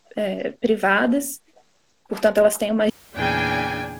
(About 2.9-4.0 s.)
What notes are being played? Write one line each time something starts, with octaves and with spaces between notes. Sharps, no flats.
E2 A#2 C#3 D4 G5 G#5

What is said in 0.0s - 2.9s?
é, privadas, portanto, elas têm uma